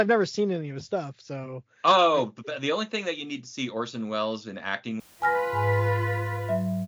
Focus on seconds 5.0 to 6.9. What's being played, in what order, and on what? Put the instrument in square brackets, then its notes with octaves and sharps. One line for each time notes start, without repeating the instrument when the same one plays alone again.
[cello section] F4 B4 [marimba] G#5 F6 A#6
[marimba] G#2 G#5
F#3 E5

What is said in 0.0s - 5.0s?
I've never seen any of his stuff. So. Oh, but the only thing that you need to see Orson Welles in acting